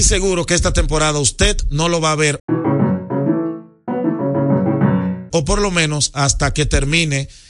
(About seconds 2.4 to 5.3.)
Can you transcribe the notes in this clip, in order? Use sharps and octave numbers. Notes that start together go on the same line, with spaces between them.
B2 E3
A2 C#3
F#2 B2
C#3 F#3
E3 A3
F#3 B3
E3 A3
C#3 F#3
A2 C#3
C#3
F#2 B2
A2 C#3
F#2 B2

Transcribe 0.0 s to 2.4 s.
seguro que esta temporada usted no lo va a ver,